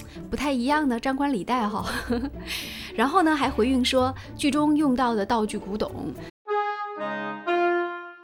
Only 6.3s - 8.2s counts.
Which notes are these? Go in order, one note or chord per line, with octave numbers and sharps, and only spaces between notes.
G#4
C#3 G#3 D#4
F4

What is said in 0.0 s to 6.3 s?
不太一样的张冠李戴哈？然后呢，还回应说剧中用到的道具古董，